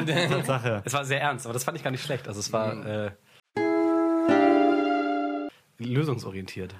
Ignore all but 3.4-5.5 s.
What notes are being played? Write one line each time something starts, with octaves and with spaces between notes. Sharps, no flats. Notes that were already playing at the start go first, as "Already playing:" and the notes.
E4 G#4
D4 G4 G#4 F5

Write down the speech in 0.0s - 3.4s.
Tatsache. Es war sehr ernst, aber das fand ich gar nicht schlecht. Also es war äh,